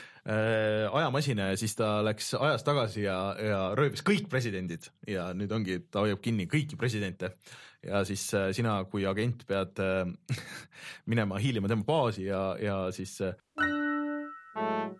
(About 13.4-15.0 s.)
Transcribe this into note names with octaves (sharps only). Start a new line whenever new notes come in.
D4 E6 F#6 A#6
A2 F#3 G#3 A3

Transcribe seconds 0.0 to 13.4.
ajamasina ja siis ta läks ajas tagasi ja, ja röövis kõik presidendid. Ja nüüd ongi, ta hoiab kinni kõiki presidente. ja siis äh, sina kui agent pead äh, minema hiilima tema baasi ja, ja siis